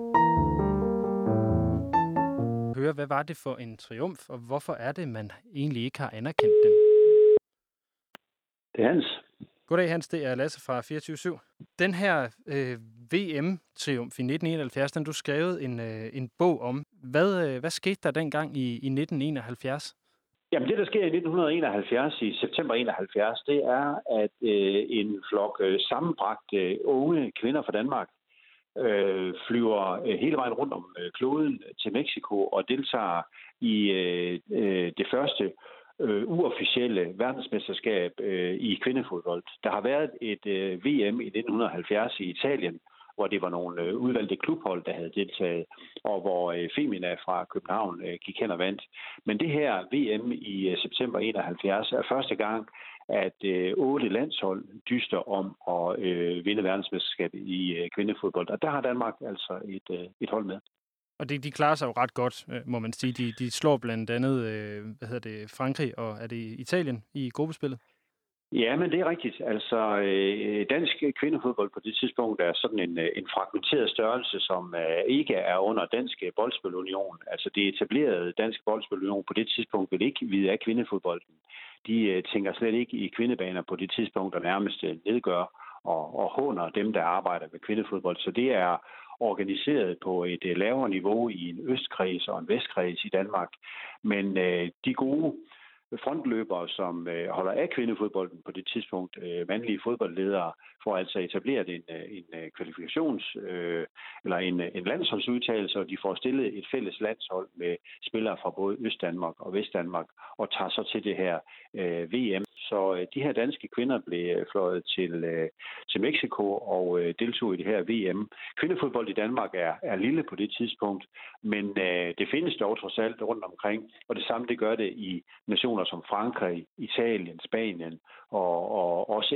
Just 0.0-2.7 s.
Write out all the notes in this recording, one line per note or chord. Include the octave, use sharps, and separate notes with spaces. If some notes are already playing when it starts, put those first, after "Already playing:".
Already playing: A#3
E3 A#5
D2
G3
A#3
G3
A2
E2
C#4
E3 A5
C#4 A5
A#2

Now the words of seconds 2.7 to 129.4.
høre, hvad var det for en triumf, og hvorfor er det, man egentlig ikke har anerkendt den? Det er Hans. Goddag Hans, det er Lasse fra 24 Den her øh, VM-triumf i 1971, den du skrevet en, øh, en bog om. Hvad, øh, hvad skete der dengang i, i 1971? Jamen det, der sker i 1971, i september 71, det er, at øh, en flok øh, sammenbragte øh, unge kvinder fra Danmark øh, flyver øh, hele vejen rundt om øh, kloden til Mexico og deltager i øh, øh, det første øh, uofficielle verdensmesterskab øh, i kvindefodbold. Der har været et øh, VM i 1970 i Italien, hvor det var nogle øh, udvalgte klubhold, der havde deltaget, og hvor øh, Femina fra København øh, gik hen og vandt. Men det her VM i øh, september 71 er første gang, at øh, otte landshold dyster om at øh, vinde verdensmesterskabet i øh, kvindefodbold. Og der har Danmark altså et, øh, et hold med. Og de, de klarer sig jo ret godt, øh, må man sige. De, de slår blandt andet øh, hvad hedder det, Frankrig og er det Italien i gruppespillet? Ja, men det er rigtigt. Altså, øh, dansk kvindefodbold på det tidspunkt er sådan en, øh, en fragmenteret størrelse, som øh, ikke er under Dansk Boldspilunion. Altså, det etablerede Dansk Boldspilunion på det tidspunkt vil ikke vide af kvindefodbolden. De øh, tænker slet ikke i kvindebaner på det tidspunkt, der nærmest nedgør og, og håner dem, der arbejder med kvindefodbold. Så det er organiseret på et øh, lavere niveau i en østkreds og en vestkreds i Danmark. Men øh, de gode frontløbere, som øh, holder af kvindefodbolden på det tidspunkt, øh, mandlige fodboldledere, får altså etableret en, øh, en øh, kvalifikations- øh, eller en, en landsholdsudtalelse, og de får stillet et fælles landshold med spillere fra både Østdanmark og Vestdanmark, og tager så til det her øh, VM. Så øh, de her danske kvinder blev øh, fløjet til, øh, til Mexico og øh, deltog i det her VM. Kvindefodbold i Danmark er, er lille på det tidspunkt, men øh, det findes dog trods alt rundt omkring, og det samme det gør det i nationer som Frankrig, Italien, Spanien og, og også